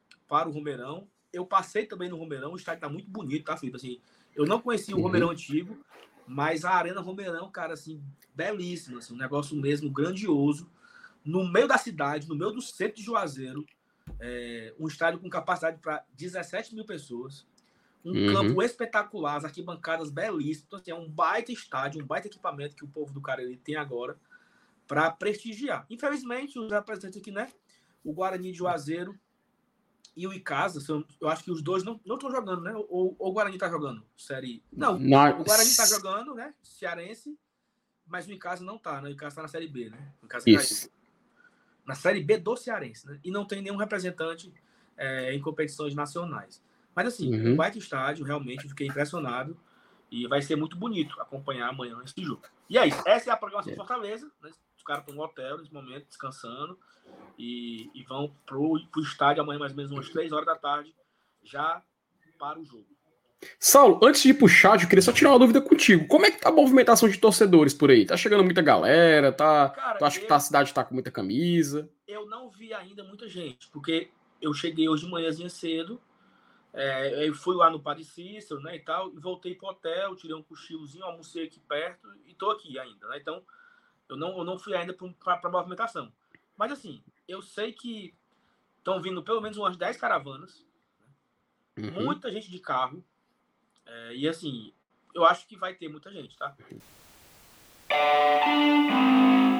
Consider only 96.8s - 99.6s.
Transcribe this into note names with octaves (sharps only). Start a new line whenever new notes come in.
D5 F#5
D4 A5
G#3 C4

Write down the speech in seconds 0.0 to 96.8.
para o Romeirão. Eu passei também no Romeirão, o estádio tá muito bonito, tá, Felipe? Assim, eu não conhecia o uhum. Romeirão antigo, mas a Arena Romeirão, cara, assim, belíssima, assim, um negócio mesmo grandioso. No meio da cidade, no meio do centro de Juazeiro, é, um estádio com capacidade para 17 mil pessoas. Um uhum. campo espetacular, as arquibancadas belíssimas. Então, assim, é um baita estádio, um baita equipamento que o povo do Cariri tem agora para prestigiar. Infelizmente, os representantes aqui, né? O Guarani de Juazeiro e o Icasa, eu acho que os dois não estão jogando, né? Ou, ou, o Guarani está jogando série. Não, o Guarani está jogando, né? Cearense, mas o Icasa não está, né? O Icasa está na série B, né? O Icasa Isso. Caiu. Na série B do Cearense, né? E não tem nenhum representante é, em competições nacionais. Mas assim, uhum. um baita estádio, realmente, fiquei impressionado. E vai ser muito bonito acompanhar amanhã esse jogo. E é essa é a programação é. de Fortaleza. Né? Os caras estão no hotel nesse momento, descansando. E, e vão pro, pro estádio amanhã, mais ou menos umas 3 horas da tarde, já para o jogo. Saulo, antes de chat, eu queria só tirar uma dúvida contigo. Como é que tá a movimentação de torcedores por aí? Tá chegando muita galera? Tá, Cara, tu acha eu, que tá, a cidade tá com muita camisa? Eu não vi ainda muita gente, porque eu cheguei hoje de manhãzinha cedo É, eu fui lá no Padre Cícero, né, e tal, e voltei pro hotel, tirei um cochilozinho, almocei aqui perto e tô aqui ainda, né? Então, eu não, eu não fui ainda para a movimentação. Mas, assim, eu sei que estão vindo pelo menos umas 10 caravanas, né? uhum. muita gente de carro, é, e, assim, eu acho que vai ter muita gente, tá?